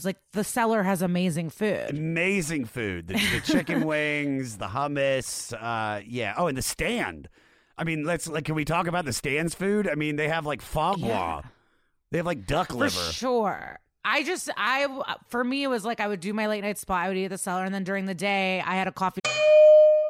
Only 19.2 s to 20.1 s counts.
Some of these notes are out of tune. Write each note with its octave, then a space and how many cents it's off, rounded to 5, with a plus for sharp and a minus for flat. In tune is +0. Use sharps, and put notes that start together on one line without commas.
D#5 -30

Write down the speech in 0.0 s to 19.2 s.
Like the cellar has amazing food. Amazing food. The, the chicken wings, the hummus. Uh, yeah. Oh, and the stand. I mean, let's like. Can we talk about the stand's food? I mean, they have like foie gras. Yeah. They have like duck For liver. sure. I just I for me it was like I would do my late night spot. I would eat at the cellar, and then during the day I had a coffee